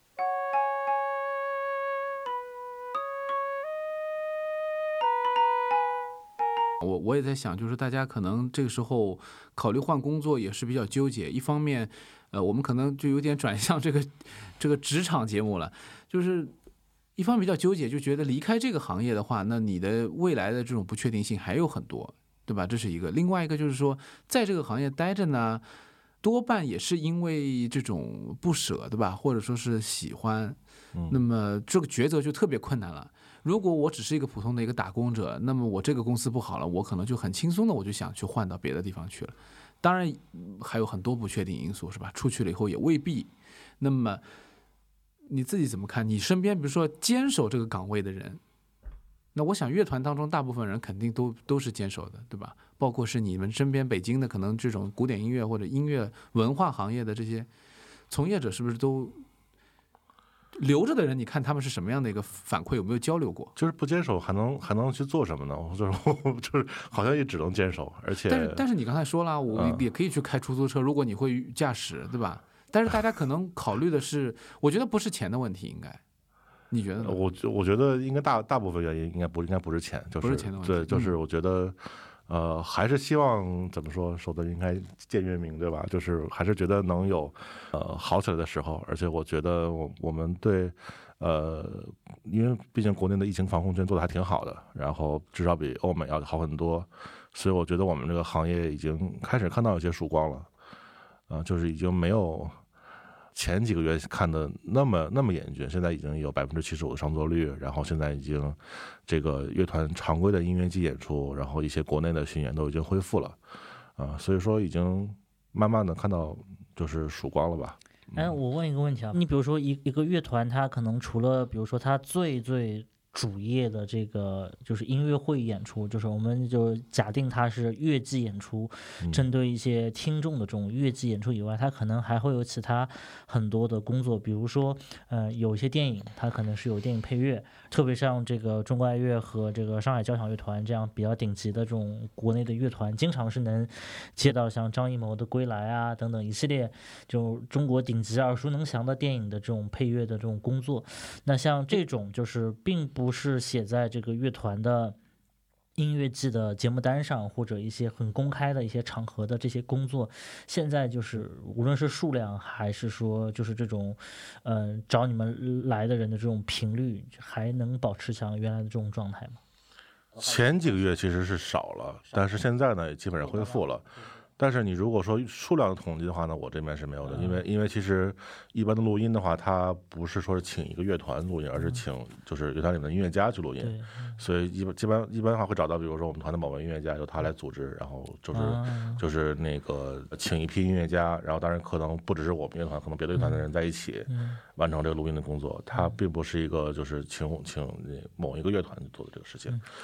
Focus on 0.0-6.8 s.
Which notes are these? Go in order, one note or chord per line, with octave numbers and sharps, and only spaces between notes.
C#5 F#5
G#5
G#5
B4 B5
C#5 D#6
C#6
D#5
B4 A#5
B5
A#5
G#5
A#4 G#5
A#5